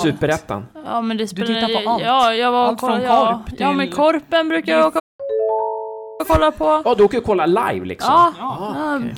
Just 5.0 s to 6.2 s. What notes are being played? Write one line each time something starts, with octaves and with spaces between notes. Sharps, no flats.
C#5
A4
E5
A5
A#5